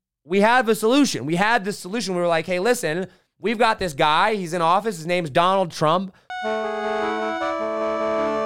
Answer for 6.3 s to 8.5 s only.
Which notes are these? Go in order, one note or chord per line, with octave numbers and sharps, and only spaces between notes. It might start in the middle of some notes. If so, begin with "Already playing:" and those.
Already playing: F#5
A3
G#4
A3
E4
E4
E4 D5
A3
E4
A3
D4